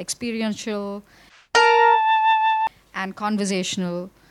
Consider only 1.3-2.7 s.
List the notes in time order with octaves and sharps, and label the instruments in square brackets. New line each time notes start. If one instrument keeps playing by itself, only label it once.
[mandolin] A#4 A#5 [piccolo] A5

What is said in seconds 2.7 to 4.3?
and conversational.